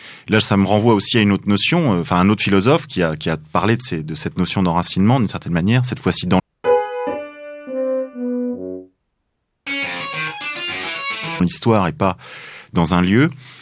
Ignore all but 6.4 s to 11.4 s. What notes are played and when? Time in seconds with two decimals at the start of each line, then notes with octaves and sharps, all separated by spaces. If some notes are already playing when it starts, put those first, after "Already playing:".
6.64 G#4 B4
7.07 D4
7.67 C4
8.14 B3
8.53 F#2
9.67 C#4
9.83 F2
10.01 C#5
10.14 D#3
10.28 G#5
10.41 D4
10.56 F4
10.68 F#2
10.83 E3
10.95 C#5
11.10 A3
11.24 E3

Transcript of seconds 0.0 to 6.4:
Là, ça me renvoie aussi à une autre notion, euh, enfin un autre philosophe qui a, qui a parlé de, de cette notion d'enracinement d'une certaine manière, cette fois-ci dans